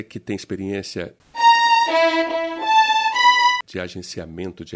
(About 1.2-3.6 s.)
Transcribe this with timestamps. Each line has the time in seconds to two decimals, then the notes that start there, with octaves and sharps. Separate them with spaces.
1.38 A#5
1.91 E4
2.32 E4
2.63 A5
3.16 B5